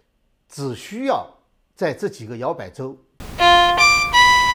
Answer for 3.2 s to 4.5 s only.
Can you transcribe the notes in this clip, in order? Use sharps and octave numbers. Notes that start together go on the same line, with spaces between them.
F4
D6
B5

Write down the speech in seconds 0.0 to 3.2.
只需要在这几个摇摆州，